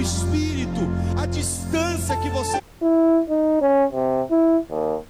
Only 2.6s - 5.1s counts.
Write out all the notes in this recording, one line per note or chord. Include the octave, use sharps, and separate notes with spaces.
E4
D#4
C#4
C3
E4
D#2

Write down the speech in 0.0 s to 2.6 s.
espírito, a distância que você